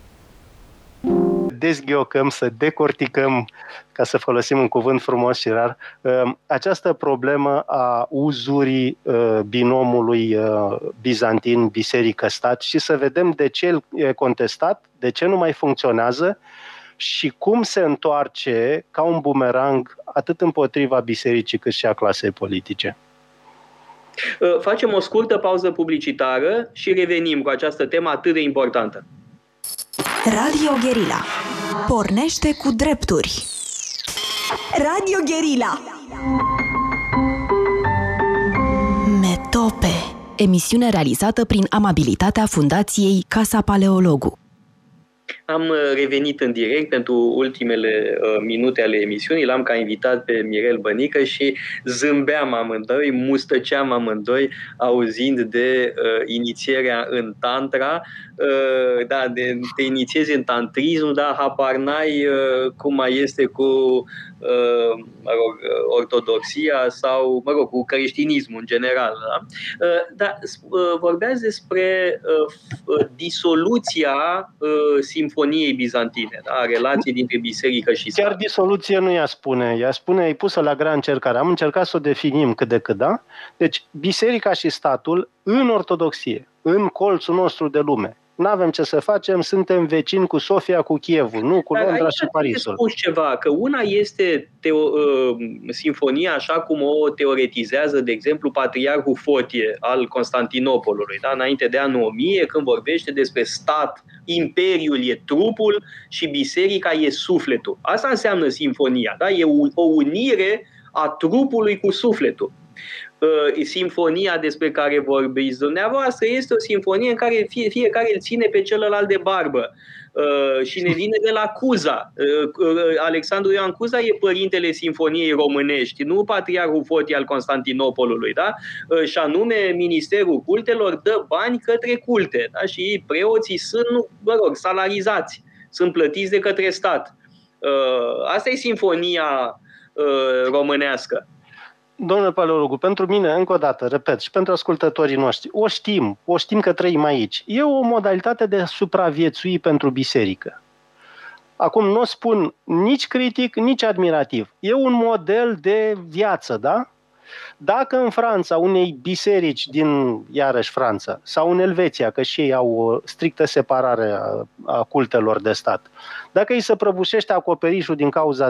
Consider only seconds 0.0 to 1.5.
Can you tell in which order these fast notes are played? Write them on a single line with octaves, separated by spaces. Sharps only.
C4 F4 G3 C#4 F3